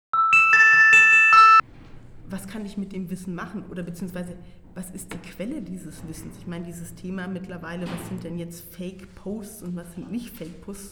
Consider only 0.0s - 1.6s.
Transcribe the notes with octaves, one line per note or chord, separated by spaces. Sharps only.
E6
E7
A6
A6
E7
E7
E6